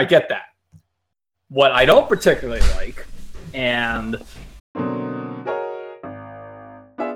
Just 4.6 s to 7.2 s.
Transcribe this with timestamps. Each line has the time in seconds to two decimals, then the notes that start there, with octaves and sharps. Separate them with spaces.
4.75 B2 D3 F#3 A#3 C4
5.45 F#4 G#4 A#4 C#5 D#5
6.03 G#1
6.98 B3 D4 F4 G#4 E5